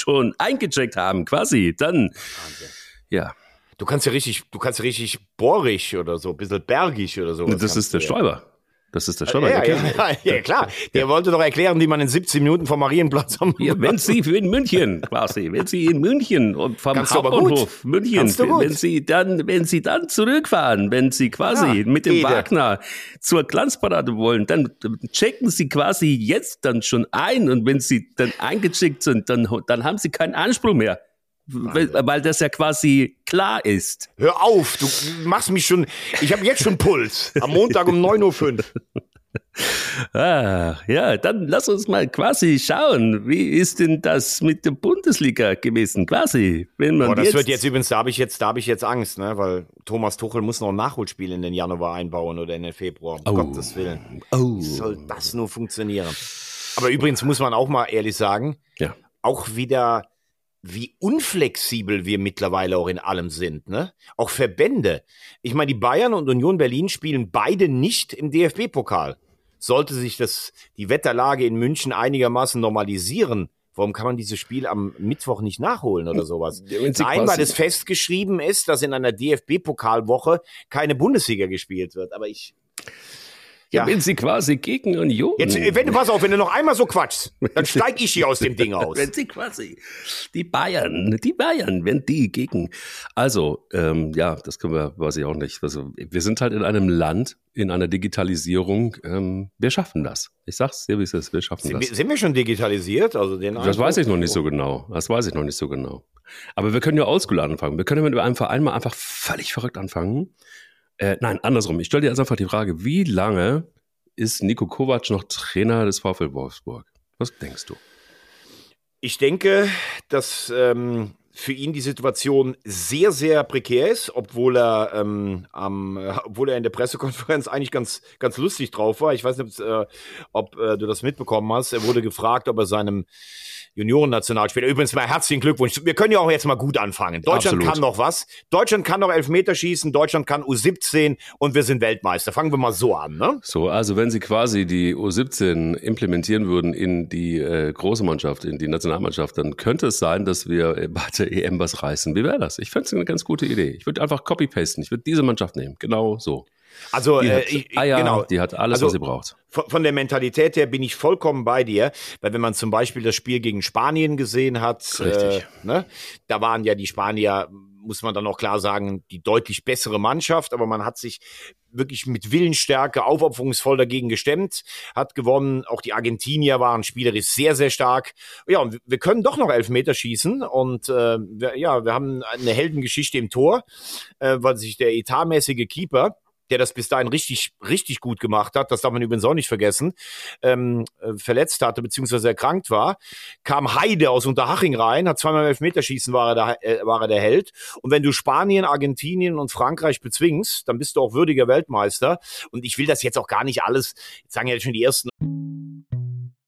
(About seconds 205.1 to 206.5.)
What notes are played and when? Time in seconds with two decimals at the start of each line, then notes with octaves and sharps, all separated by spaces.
205.21 D#3 C4 C#4
205.92 B2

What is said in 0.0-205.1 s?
schon eingecheckt haben, quasi, dann, Wahnsinn. ja. Du kannst ja richtig, du kannst ja richtig bohrig oder so, ein bisschen bergig oder so. Das ist der Stäuber. Das ist der Stolper. Ja, ja, ja, ja, klar. Der wollte doch erklären, wie man in 17 Minuten vom Marienplatz am ja, Wenn Sie in München quasi, wenn Sie in München und vom Kannst Hauptbahnhof München, wenn Sie dann, wenn Sie dann zurückfahren, wenn Sie quasi mit dem Ede. Wagner zur Glanzparade wollen, dann checken Sie quasi jetzt dann schon ein und wenn Sie dann eingecheckt sind, dann, dann haben Sie keinen Anspruch mehr. Weil, weil, das ja quasi klar ist. Hör auf, du machst mich schon, ich habe jetzt schon Puls. Am Montag um 9.05 Uhr. Ah, ja, dann lass uns mal quasi schauen, wie ist denn das mit der Bundesliga gewesen, quasi? Wenn man Boah, das jetzt wird jetzt übrigens, da habe ich jetzt, da habe ich jetzt Angst, ne, weil Thomas Tuchel muss noch ein Nachholspiel in den Januar einbauen oder in den Februar. Um oh. Gottes Willen. Oh. Wie soll das nur funktionieren? Aber übrigens muss man auch mal ehrlich sagen, ja. auch wieder wie unflexibel wir mittlerweile auch in allem sind, ne? Auch Verbände. Ich meine, die Bayern und Union Berlin spielen beide nicht im DFB-Pokal. Sollte sich das, die Wetterlage in München einigermaßen normalisieren, warum kann man dieses Spiel am Mittwoch nicht nachholen oder sowas? Nein, weil es festgeschrieben ist, dass in einer DFB-Pokalwoche keine Bundesliga gespielt wird. Aber ich, Ja, bin sie quasi gegen Union. Jetzt, wenn du, pass auf, wenn du noch einmal so quatschst, dann steig ich hier aus dem Ding aus. wenn sie quasi, die Bayern, die Bayern, wenn die gegen. Also, ähm, ja, das können wir, weiß ich auch nicht. Also, wir sind halt in einem Land, in einer Digitalisierung. Ähm, wir schaffen das. Ich sag's dir, wie es ist. Wir schaffen sind das. Sind wir schon digitalisiert? Also den das weiß ich noch nicht so genau. Das weiß ich noch nicht so genau. Aber wir können ja oldschool anfangen. Wir können mit einem Verein mal einfach völlig verrückt anfangen äh, nein, andersrum. Ich stelle dir jetzt einfach die Frage, wie lange ist Nico Kovac noch Trainer des VfL Wolfsburg? Was denkst du? Ich denke, dass ähm, für ihn die Situation sehr, sehr prekär ist, obwohl er, ähm, am, äh, obwohl er in der Pressekonferenz eigentlich ganz, ganz lustig drauf war. Ich weiß nicht, äh, ob äh, du das mitbekommen hast. Er wurde gefragt, ob er seinem Junioren-Nationalspieler. Übrigens mal herzlichen Glückwunsch. Wir können ja auch jetzt mal gut anfangen. Deutschland Absolut. kann noch was. Deutschland kann noch Elfmeter schießen. Deutschland kann U17 und wir sind Weltmeister. Fangen wir mal so an, ne? So, also wenn Sie quasi die U17 implementieren würden in die äh, große Mannschaft, in die Nationalmannschaft, dann könnte es sein, dass wir bei der EM was reißen. Wie wäre das? Ich fände es eine ganz gute Idee. Ich würde einfach copy-pasten. Ich würde diese Mannschaft nehmen. Genau so. Also die äh, hat ich, Eier, genau. die hat alles, also, was sie braucht. Von, von, der Mentalität her bin ich vollkommen bei dir, weil wenn man zum Beispiel das Spiel gegen Spanien gesehen hat, äh, ne, da waren ja die Spanier, muss man dann auch klar sagen, die deutlich bessere Mannschaft, aber man hat sich wirklich mit Willensstärke, aufopferungsvoll dagegen gestemmt, hat gewonnen. Auch die Argentinier waren spielerisch sehr, sehr stark. Ja, und wir können doch noch elf Meter schießen und äh, wir, ja, wir haben eine Heldengeschichte im Tor, äh, weil sich der etatmäßige Keeper der das bis dahin richtig, richtig gut gemacht hat, das darf man übrigens auch nicht vergessen, ähm, äh, verletzt hatte, beziehungsweise erkrankt war, kam Heide aus Unterhaching rein, hat zweimal im Elfmeterschießen war er, der, äh, war er der Held. Und wenn du Spanien, Argentinien und Frankreich bezwingst, dann bist du auch würdiger Weltmeister. Und ich will das jetzt auch gar nicht alles, jetzt sagen ja schon die Ersten,